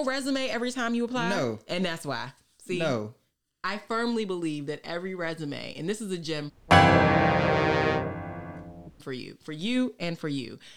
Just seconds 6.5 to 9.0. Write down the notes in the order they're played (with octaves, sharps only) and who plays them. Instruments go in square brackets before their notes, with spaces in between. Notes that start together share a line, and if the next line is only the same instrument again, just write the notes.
[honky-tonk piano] G1 G5 G#6 [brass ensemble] C2 D#3 [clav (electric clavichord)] F2 E3 F#5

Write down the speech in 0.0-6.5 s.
resume every time you apply? No. and that's why. See, no. I firmly believe that every resume, and this is a gem